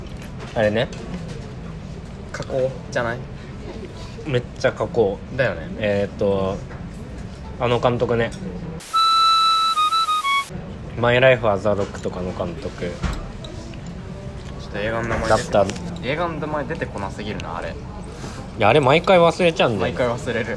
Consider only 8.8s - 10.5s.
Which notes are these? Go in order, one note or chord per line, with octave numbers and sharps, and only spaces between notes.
E6
D#6
E6
D#6
C#6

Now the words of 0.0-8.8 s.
あれね。加工じゃない？めっちゃ加工。だよね。えー、っとあの監督ね